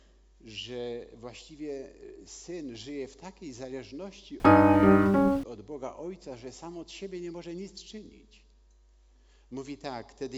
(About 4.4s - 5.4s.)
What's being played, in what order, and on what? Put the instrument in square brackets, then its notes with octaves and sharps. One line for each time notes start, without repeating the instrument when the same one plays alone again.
[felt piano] G2 D#4 D#6 [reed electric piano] G#5
[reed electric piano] G3
[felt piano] C#4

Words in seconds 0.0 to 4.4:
że właściwie Syn żyje w takiej zależności